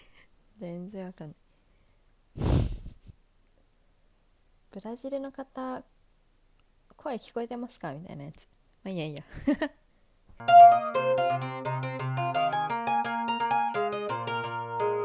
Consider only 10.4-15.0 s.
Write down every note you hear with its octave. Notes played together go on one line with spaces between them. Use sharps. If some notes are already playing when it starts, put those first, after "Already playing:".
Already playing: A#2
F5
A#3
D#5
C3 C5
F4
C3
C4
C3 D#4
C4
C3
F4
D#3 F5
G#5
A#3
G#5
A#3 G#5
A#5
A#3
G#5
G#3 F5
D#5
A#2 C5
A#4
A#2
G#3